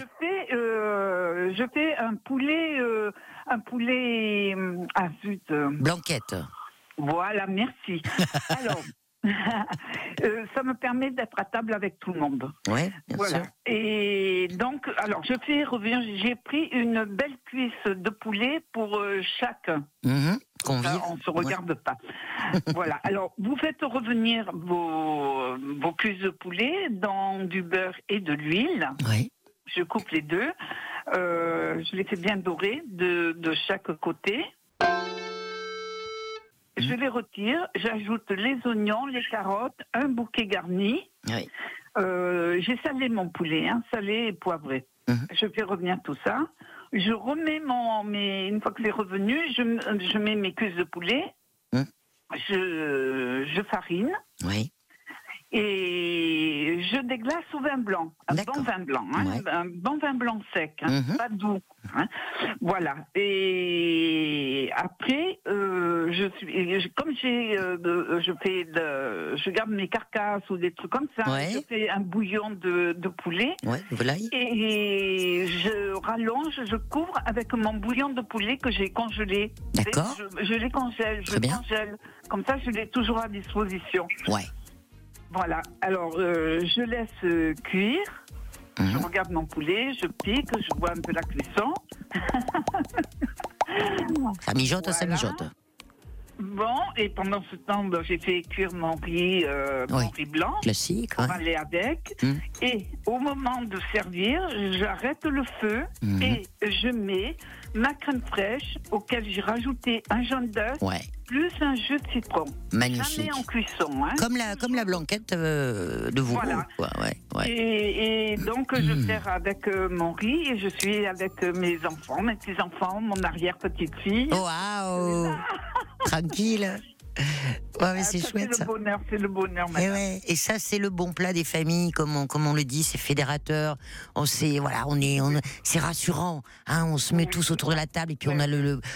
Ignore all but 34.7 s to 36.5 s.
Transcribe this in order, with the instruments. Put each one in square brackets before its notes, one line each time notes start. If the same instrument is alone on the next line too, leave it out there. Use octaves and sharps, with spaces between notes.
[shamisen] F#3 F4 [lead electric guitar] A4 A5 [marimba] F5 [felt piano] G6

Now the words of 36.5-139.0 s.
Je les retire, j'ajoute les oignons, les carottes, un bouquet garni. Oui. Euh, J'ai salé mon poulet, hein, salé et poivré. Mhm. Je fais revenir tout ça. Je remets mon, mes, une fois que c'est revenu, je, je mets mes cuisses de poulet. Mhm. Je, je farine Oui. Et je déglace au vin blanc, un bon vin blanc, hein, Ouais. un bon vin blanc sec, hein, Mhm. pas doux. hein. Voilà. Et après, euh, je suis, comme j'ai, euh, de- je fais, de, je garde mes carcasses ou des trucs comme ça. Ouais. Je fais un bouillon de, de poulet. Ouais, volaille. Et je rallonge, je couvre avec mon bouillon de poulet que j'ai congelé. D'accord. Je, je les congèle, je bien. congèle. Comme ça, je l'ai toujours à disposition. Ouais. Voilà. Alors, euh, je laisse euh, cuire. Je Mhm. regarde mon poulet, je pique, je vois un peu la cuisson. Ça mijote, ça mijote. Bon, et pendant ce temps, ben, j'ai fait cuire mon riz, euh, Oui. mon riz blanc. Classique. On va aller avec. Mhm. Et au moment de servir, j'arrête le feu Mhm. et je mets ma crème fraîche auquel j'ai rajouté un jaune d'œuf Ouais, plus un jus de citron. magnifique. Jamais en cuisson. Hein. Comme la, comme la blanquette euh, de vous. Voilà. Quoi. Ouais, ouais. Et, et donc, je Mhm. sers avec euh, mon riz et je suis avec euh, mes enfants, mes petits-enfants, mon arrière-petite-fille. Oh, Waouh Tranquille. Ouais, c'est Ah, chouette C'est le bonheur, c'est le bonheur, Et, madame. ouais, et ça, c'est le bon plat des familles, comme on, comme on le dit, c'est fédérateur. On sait, voilà, on est, on, c'est rassurant. Hein, on se met tous autour de la table et puis on a le, le,